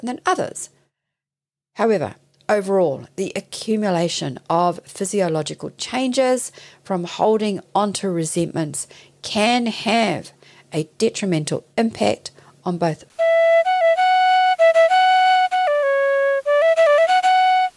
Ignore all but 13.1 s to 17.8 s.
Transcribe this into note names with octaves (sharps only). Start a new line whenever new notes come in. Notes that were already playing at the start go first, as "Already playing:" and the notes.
E5
F#5
E5
F#5
E5
E5
F#5
F#5
D5
C#5
D5
E5
E5
D5
E5
F#5
F#5